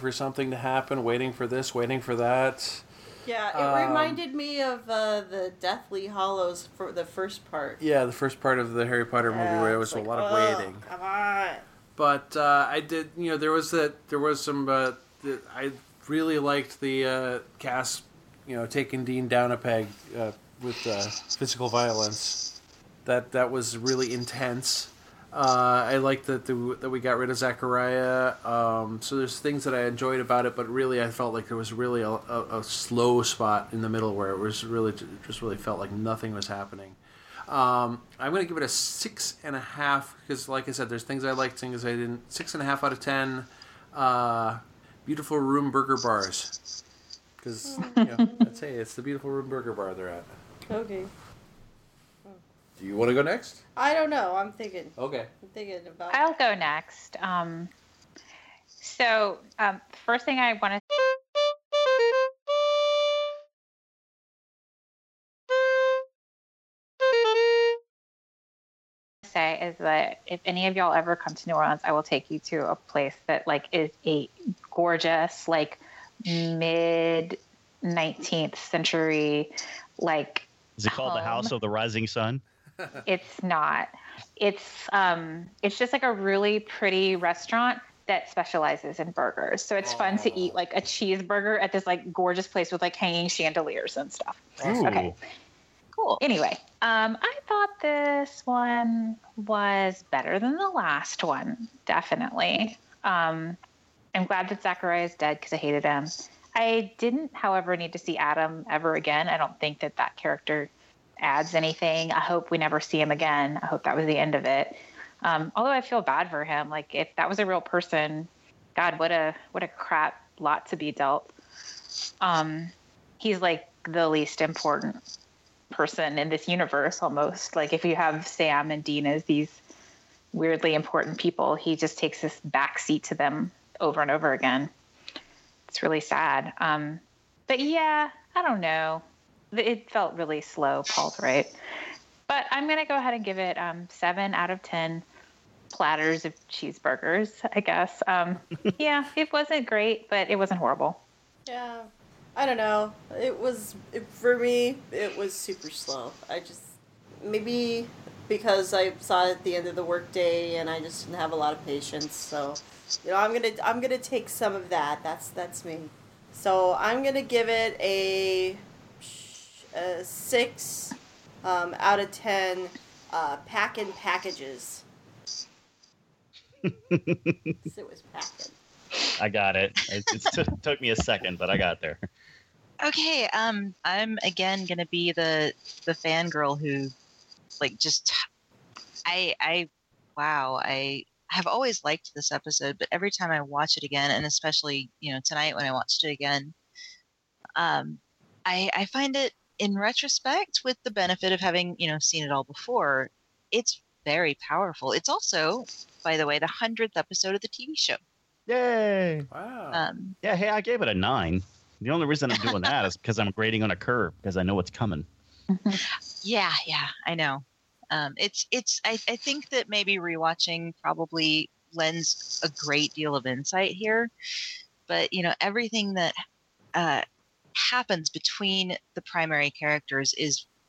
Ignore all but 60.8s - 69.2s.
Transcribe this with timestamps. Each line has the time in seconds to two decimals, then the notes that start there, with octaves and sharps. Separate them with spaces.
60.91 D5
60.98 C5
61.36 D5
61.73 D5
61.86 C5
61.99 A#4
62.12 C5
62.49 D5
65.51 C5
67.02 C5
67.12 A#4
67.24 A4
67.34 A#4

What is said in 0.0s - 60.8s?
for something to happen, waiting for this, waiting for that. Yeah, it Um, reminded me of uh, the Deathly Hallows for the first part. Yeah, the first part of the Harry Potter movie where it's was a lot of "Ugh, waiting. Come on. But uh, I did, you know, there was that there was some. Uh, the, I really liked the uh, Cass, you know, taking Dean down a peg uh, with uh, physical violence. That that was really intense. Uh, I liked that the, that we got rid of Zachariah. Um, so there's things that I enjoyed about it, but really I felt like there was really a, a, a slow spot in the middle where it was really just really felt like nothing was happening. Um, I'm going to give it a six and a half because, like I said, there's things I liked, things I didn't. Six and a half out of ten. Uh, beautiful room burger bars. Because you know, that's hey, it's the beautiful room burger bar they're at. Okay. Do you want to go next? I don't know. I'm thinking. Okay. I'm thinking about. I'll go next. Um, so, um, first thing I want